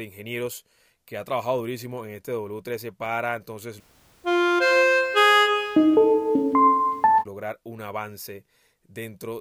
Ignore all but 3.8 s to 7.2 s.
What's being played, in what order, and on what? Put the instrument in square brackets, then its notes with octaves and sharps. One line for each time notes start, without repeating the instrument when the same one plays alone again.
[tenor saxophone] F4
C5
G#4
[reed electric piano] D#4
A4
C#4
C6
A5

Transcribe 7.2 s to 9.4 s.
lograr un avance dentro